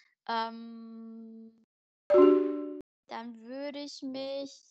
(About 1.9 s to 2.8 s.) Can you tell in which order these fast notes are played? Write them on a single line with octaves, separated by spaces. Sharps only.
D5 F#4 D4 G4